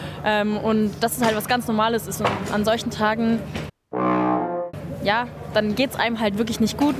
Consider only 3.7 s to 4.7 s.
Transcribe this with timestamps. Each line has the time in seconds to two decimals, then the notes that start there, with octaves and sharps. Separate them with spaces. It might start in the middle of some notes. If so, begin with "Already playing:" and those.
3.93 B1
4.37 F3